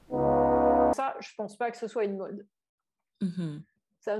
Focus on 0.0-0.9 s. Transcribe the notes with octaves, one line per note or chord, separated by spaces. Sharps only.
C#2 C#3 B3 D#4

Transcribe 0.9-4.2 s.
ça, je ne pense pas que ce soit une mode. Mhm. Ça